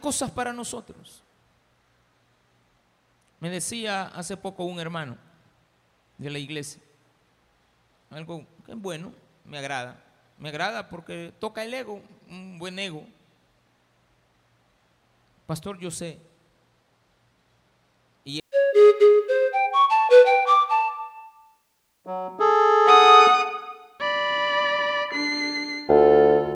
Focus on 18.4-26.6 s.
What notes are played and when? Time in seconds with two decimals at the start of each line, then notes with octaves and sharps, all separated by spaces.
18.53 C#5
18.74 G#4
19.00 G#4
19.28 C5
19.53 G5
19.73 C#6
19.90 A5
20.10 B4
20.26 G5
20.47 D6
20.70 A5
22.07 F#3
22.40 G#4 A4
22.86 F#5 D#6
24.00 D5 B5
25.13 D4 C7
25.89 D2 F4 A4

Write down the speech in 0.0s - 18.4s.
cosas para nosotros. Me decía hace poco un hermano de la iglesia, algo que es bueno, me agrada. Me agrada porque toca el ego, un buen ego. Pastor, yo sé. Y